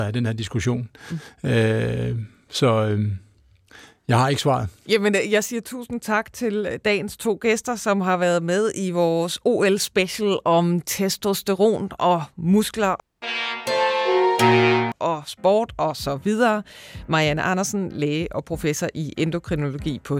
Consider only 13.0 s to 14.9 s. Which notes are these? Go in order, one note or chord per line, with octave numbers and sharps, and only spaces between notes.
B2 A#3
F3 A3 C5 A5
F#4 A#4
A#2 D#3 F#4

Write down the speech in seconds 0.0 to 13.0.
af den her diskussion. Mm. Øh, så... Øh, jeg har ikke svaret. Jamen, øh, jeg siger tusind tak til øh, dagens to gæster, som har været med i vores OL-special om testosteron og muskler